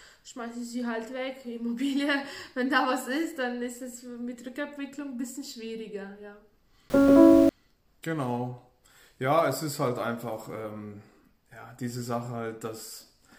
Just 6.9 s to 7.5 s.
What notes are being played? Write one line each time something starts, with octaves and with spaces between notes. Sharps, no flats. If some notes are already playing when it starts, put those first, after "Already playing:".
C#4
C#4
E4